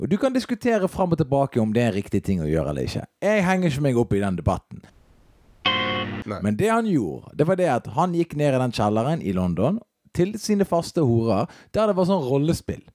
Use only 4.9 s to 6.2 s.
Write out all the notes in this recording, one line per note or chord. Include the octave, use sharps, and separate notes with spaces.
G2 A#2 F#4 C5 C6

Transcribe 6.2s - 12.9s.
Nei. Men det han gjorde, det var det at han gikk ned i den kjelleren i London til sine faste horer, der det var sånn rollespill.